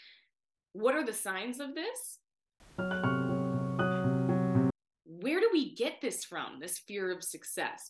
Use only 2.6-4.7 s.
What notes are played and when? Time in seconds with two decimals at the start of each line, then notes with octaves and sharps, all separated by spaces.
2.78 F#3 F6
2.91 F#6
3.04 C3 C#6 F6
3.29 F#3
3.54 C3
3.79 F#3 D#6 F#6
4.04 C3
4.29 F#3
4.55 C3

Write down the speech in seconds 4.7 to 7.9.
where do we get this from, this fear of success?